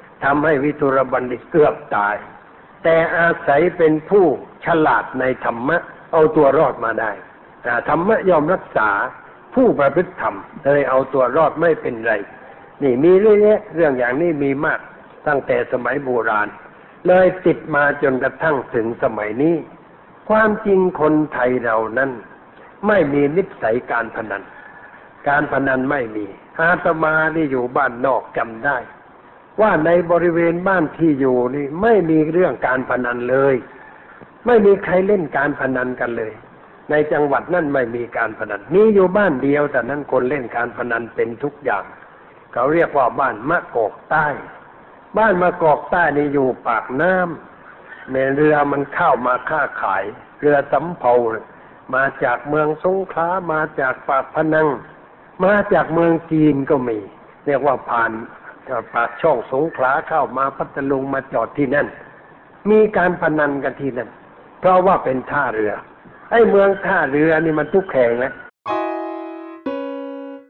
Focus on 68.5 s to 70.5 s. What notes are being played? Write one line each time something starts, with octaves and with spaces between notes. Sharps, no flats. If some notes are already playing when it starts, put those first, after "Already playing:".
E4 F#4 D#5 G#5 C6 C#6
C#4 B4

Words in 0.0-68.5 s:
ทำให้วิทุรบัณฑิตเกือบตายแต่อาศัยเป็นผู้ฉลาดในธรรมะเอาตัวรอดมาได้ธรรมะยอมรักษาผู้ประพฤติธรรมเลยเอาตัวรอดไม่เป็นไรนี่มีเรื่อยๆเรื่องอย่างนี้มีมากตั้งแต่สมัยโบราณเลยติดมาจนกระทั่งถึงสมัยนี้ความจริงคนไทยเรานั้นไม่มีนิสัยการพนันการพนันไม่มีอาตมาที่อยู่บ้านนอกจำได้ว่าในบริเวณบ้านที่อยู่นี่ ไม่มีเรื่องการพนันเลยไม่มีใครเล่นการพนันกันเลยในจังหวัดนั่นไม่มีการพนันมีอยู่บ้านเดียวแต่นั้นคนเล่นการพนันเป็นทุกอย่างเขาเรียกว่าบ้านมะกอกใต้บ้านมะกอกใต้นี่อยู่ปากน้ำเมเรือมันเข้ามาค้าขายเรือสำเภามาจากเมืองสงขลามาจากปากพนังมาจากเมืองจีนก็มีเรียกว่าผ่านปากช่องสงขลาเข้ามาพัทลุงมาจอดที่นั่นมีการพนันกันที่นั่นเพราะว่าเป็นท่าเรือไอ้เมืองท่าเรือนี่มันทุกแข่งนะ